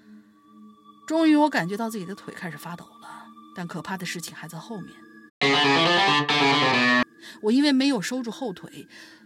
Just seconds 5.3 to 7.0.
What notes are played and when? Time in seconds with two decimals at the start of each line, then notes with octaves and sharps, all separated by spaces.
5.43 C#3
5.53 D3
5.64 C#3
5.76 E3
5.86 F3
5.97 G3
6.07 D3
6.30 D3
6.40 C#3
6.52 D3
6.62 C3
6.73 B2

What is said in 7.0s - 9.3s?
我因为没有收住后腿，